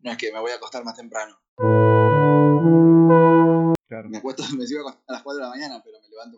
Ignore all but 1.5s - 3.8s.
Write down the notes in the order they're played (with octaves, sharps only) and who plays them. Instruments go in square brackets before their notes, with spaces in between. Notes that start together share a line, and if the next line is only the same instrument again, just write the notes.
[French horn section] A2 [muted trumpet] B4
[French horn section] D3
E3
[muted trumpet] B4